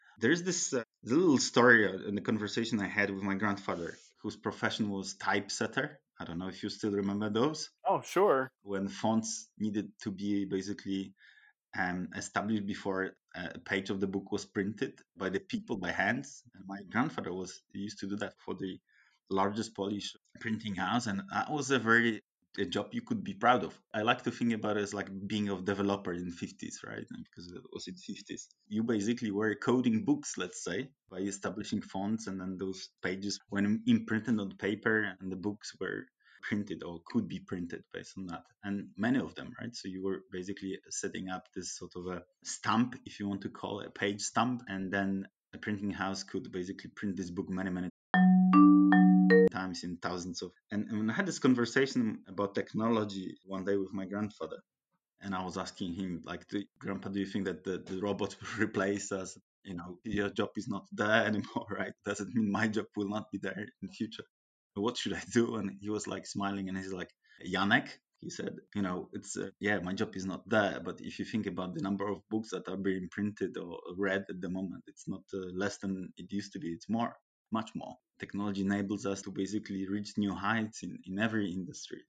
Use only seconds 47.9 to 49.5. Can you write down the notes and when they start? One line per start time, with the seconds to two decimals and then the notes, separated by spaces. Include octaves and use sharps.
48.14 F#3
48.53 D4
48.92 F#3
49.30 A#4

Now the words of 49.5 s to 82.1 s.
times in thousands of and, and i had this conversation about technology one day with my grandfather and i was asking him like grandpa do you think that the, the robots will replace us? You know your job is not there anymore right? Doesn't mean my job will not be there in the future. What should i do? And he was like smiling and he's like Janek, he said, you know, it's uh, yeah, my job is not there, but if you think about the number of books that are being printed or read at the moment, it's not uh, less than it used to be. It's more, much more. Technology enables us to basically reach new heights in, in every industry.